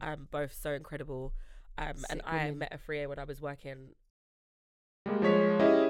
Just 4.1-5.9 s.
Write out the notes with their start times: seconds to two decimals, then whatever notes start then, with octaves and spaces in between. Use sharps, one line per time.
5.06 G3 G#3 A#3
5.22 F3 G#3 C#5 B6
5.59 C#4 E4 G4 G#4 D#5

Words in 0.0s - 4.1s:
um, both so incredible. Um, and I met Afryea when I was working